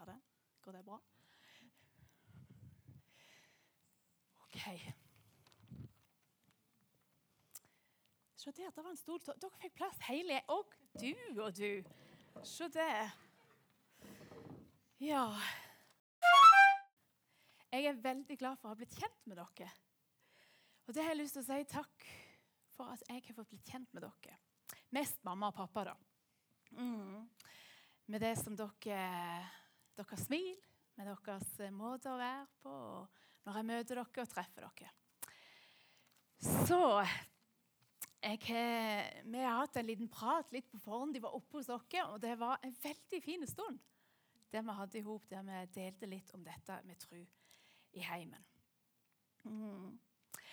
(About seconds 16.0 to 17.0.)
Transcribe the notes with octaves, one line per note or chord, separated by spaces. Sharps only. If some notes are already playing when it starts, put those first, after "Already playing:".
F5
C#6
E6
G5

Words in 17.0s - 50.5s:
Jeg er veldig glad for å ha blitt kjent med dere. Og det har jeg lyst til å si takk for at jeg har fått blitt kjent med dere. Mest mamma og pappa, da. Mm. Med det som dere Deres smil, med deres måte å være på, og når jeg møter dere og treffer dere. Så jeg, Vi har hatt en liten prat litt på forhånd. De var oppe hos dere, og det var en veldig fin stund. Det vi hadde i hop, der vi delte litt om dette med tru i heimen. Mm.